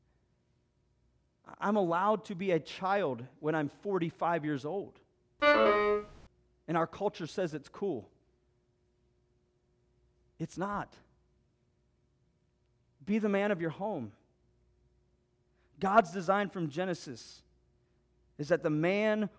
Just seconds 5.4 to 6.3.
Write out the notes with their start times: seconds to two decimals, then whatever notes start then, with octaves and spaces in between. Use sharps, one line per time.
5.42 D4
5.54 A2
5.65 G#3